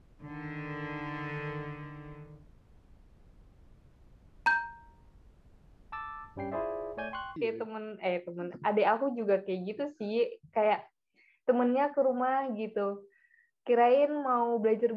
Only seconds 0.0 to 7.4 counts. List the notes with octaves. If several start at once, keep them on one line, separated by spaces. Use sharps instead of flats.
D3 D#3
A#5 G6
A5 D6 E6 A6
G2 G3 C#4 G5 C7
E4 F4 G#4 C5 D5 E5
A3 C#5 D5 G#5 G6 G#6
G5 C6 C#6 F#6